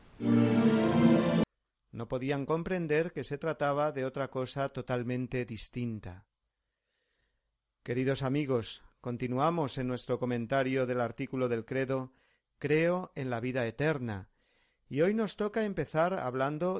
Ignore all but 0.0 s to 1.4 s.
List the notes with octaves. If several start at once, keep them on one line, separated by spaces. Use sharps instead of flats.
A#2 G3 A#3 D4 A4
D3 A3 E4 A#4
F2 E3 A#3 F4 C5
F2 E3 A3 E4 D5